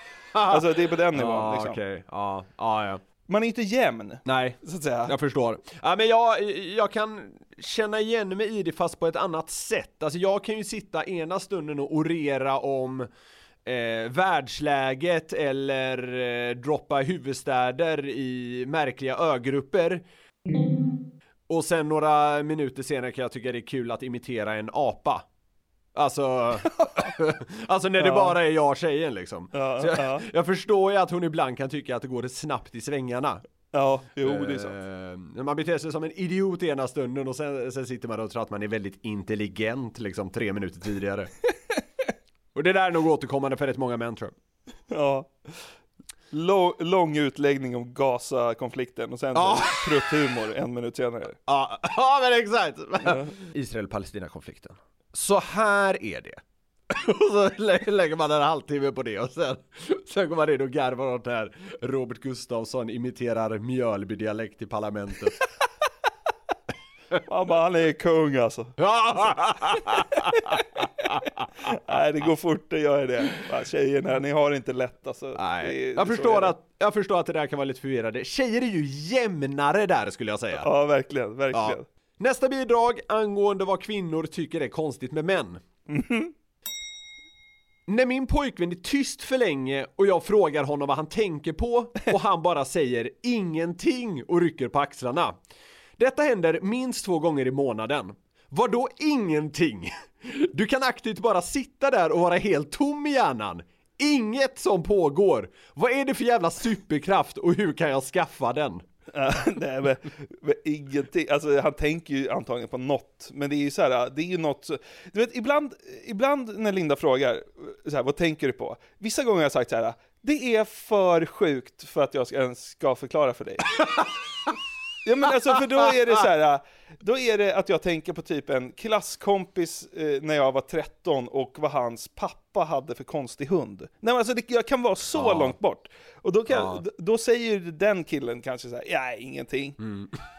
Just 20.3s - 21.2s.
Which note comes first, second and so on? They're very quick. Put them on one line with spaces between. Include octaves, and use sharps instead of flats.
F#3 D#3 D3 C4 B3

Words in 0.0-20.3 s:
alltså det är på den nivån Ja, liksom. Ja, ja, ja. Man är inte jämn, Nej, så att säga. jag förstår. Ja, men jag, jag kan känna igen mig i det fast på ett annat sätt. Alltså jag kan ju sitta ena stunden och orera om eh, världsläget eller eh, droppa huvudstäder i märkliga ögrupper.